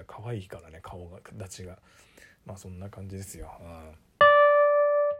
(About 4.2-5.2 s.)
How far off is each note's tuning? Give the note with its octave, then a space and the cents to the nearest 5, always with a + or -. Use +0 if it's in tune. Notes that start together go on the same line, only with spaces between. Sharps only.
D5 -10